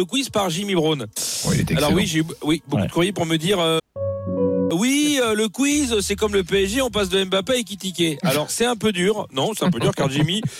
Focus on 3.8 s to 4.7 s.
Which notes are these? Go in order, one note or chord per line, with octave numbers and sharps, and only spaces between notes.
G2 C#5
F#3 C#4
B4